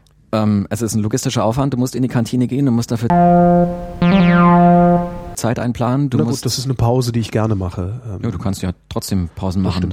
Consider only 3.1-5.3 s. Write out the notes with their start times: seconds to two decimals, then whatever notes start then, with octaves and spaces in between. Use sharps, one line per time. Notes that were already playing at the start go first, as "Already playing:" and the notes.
Already playing: F3
4.02 F3
4.12 G3
4.20 F3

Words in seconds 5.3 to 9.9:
Zeit einplanen, du na musst, gut, das ist eine Pause, die ich gerne mache. Ähm, ja, du kannst ja trotzdem Pausen machen, stimmt.